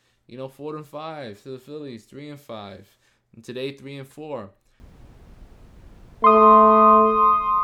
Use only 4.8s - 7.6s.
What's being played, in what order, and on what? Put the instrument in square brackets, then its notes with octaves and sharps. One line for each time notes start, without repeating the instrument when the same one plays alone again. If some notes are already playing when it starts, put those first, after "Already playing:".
[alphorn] A3 [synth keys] C6 D#6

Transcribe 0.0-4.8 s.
You know, four and five to the Phillies, three and five, and today three and four.